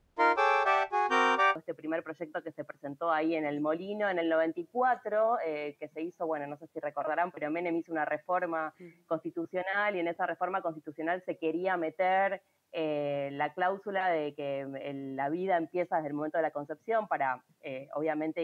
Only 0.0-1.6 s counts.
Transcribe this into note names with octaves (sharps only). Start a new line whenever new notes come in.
D#4 F4 A#4 C6
G#4 A4 C#5 G5 D6 E6
G4 D5 E5 F#5 G5 A5
F#4 G#4 G#5
C4 F#4 A#4 A#5 D6 G6
G4 D5 F#5 G5 A#5 D6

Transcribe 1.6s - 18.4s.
este primer proyecto que se presentó ahí en el Molino, en el 94, que se hizo, bueno, no sé si recordarán, pero Menem hizo una reforma constitucional y en esa reforma constitucional se quería meter eh, la cláusula de que la vida empieza desde el momento de la concepción para, eh, obviamente,